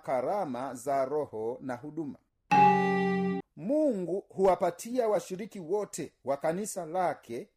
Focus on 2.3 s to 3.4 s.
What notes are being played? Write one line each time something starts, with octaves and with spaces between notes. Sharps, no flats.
F#2 C#3 G4 G#5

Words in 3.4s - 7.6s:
Mungu huwapatia washiriki wote wa kanisa lake